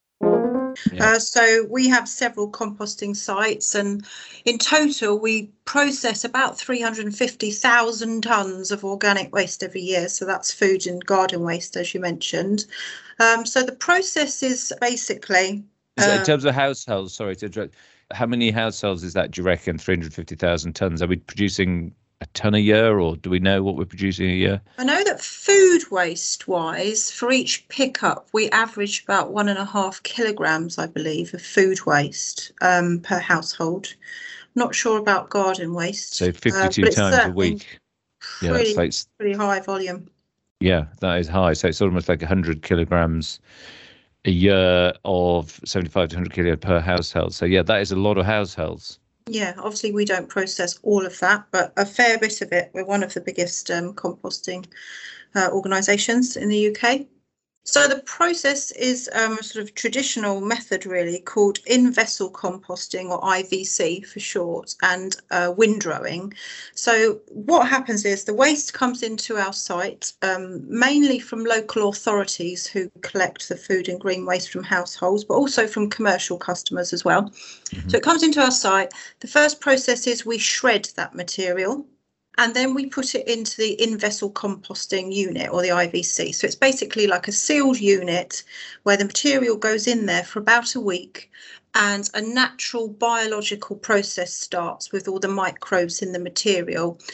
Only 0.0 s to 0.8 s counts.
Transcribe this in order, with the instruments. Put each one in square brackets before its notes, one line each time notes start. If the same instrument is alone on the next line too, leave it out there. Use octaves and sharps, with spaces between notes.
[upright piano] F3 [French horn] G#3
[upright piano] A#3
B3
C4